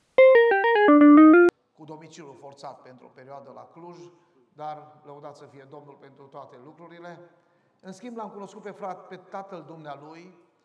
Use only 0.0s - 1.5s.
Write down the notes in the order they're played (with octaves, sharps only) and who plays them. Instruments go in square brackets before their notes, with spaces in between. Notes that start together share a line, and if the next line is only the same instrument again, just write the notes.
[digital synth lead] C5
A#4
G4
A#4
G#4
D4
D4
D#4
F4